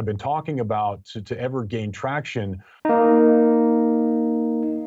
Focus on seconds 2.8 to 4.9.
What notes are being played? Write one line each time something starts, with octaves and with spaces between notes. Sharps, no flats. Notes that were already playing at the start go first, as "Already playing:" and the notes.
A#3 D#4